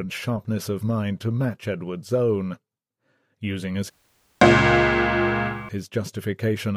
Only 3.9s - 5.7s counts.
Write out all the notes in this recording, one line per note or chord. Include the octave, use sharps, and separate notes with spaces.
C#2 A#2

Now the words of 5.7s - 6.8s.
his justification